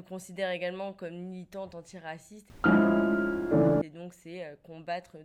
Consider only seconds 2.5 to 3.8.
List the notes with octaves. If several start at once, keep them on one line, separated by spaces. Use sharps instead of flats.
G#2 F3 G#3 C#4 E4 F6
C#3 E3 A3 D4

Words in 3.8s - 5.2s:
Et donc, c'est euh, combattre